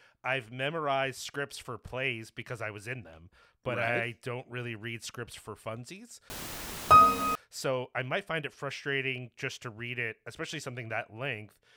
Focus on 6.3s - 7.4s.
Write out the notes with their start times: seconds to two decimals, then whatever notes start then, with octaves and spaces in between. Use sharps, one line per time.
6.91 D#6